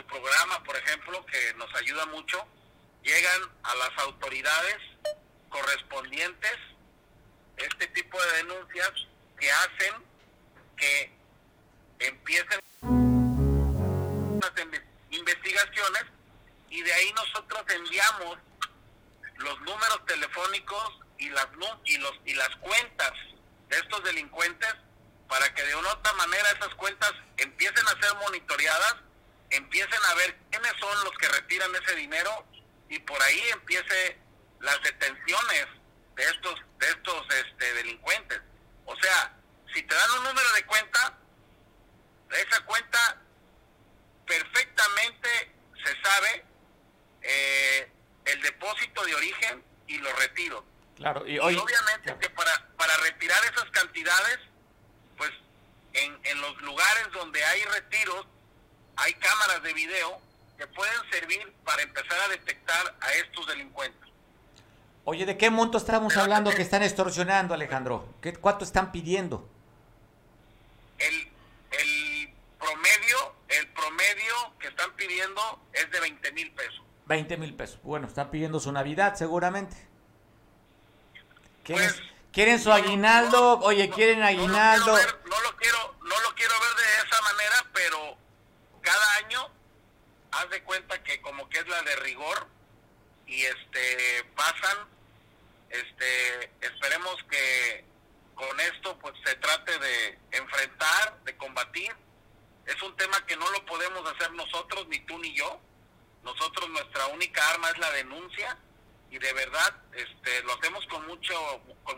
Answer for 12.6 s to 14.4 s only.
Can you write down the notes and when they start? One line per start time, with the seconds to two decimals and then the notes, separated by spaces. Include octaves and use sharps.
12.84 C#2 B2 B3
13.30 C#2
13.35 C#3
13.76 F#2 C#3 G#3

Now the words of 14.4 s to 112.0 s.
las investigaciones y de ahí nosotros enviamos los números telefónicos y las y los y las cuentas de estos delincuentes para que de una u otra manera esas cuentas empiecen a ser monitoreadas, empiecen a ver quiénes son los que retiran ese dinero y por ahí empiece las detenciones de estos de estos este delincuentes. O sea, si te dan un número de cuenta, esa cuenta perfectamente se sabe eh, el depósito de origen y los retiros. Claro, y, obviamente que para, para retirar esas cantidades, pues en, en los lugares donde hay retiros, hay cámaras de video que pueden servir para empezar a detectar a estos delincuentes. Oye, ¿de qué monto estamos hablando que están extorsionando, Alejandro? ¿Qué, ¿Cuánto están pidiendo? El, el promedio, el promedio que están pidiendo es de 20 mil pesos. 20 mil pesos. Bueno, están pidiendo su Navidad seguramente. ¿Quieren, Pues, ¿quieren su aguinaldo? No, Oye, no, ¿quieren no lo aguinaldo? quiero ver- No lo, quiero no lo quiero ver de esa manera, pero cada año haz de cuenta que como que es la de rigor y este pasan este esperemos que con esto pues se trate de enfrentar, de combatir es un tema que no lo podemos hacer nosotros, ni tú ni yo. Nosotros nuestra única arma es la denuncia y de verdad este, lo hacemos con mucho, con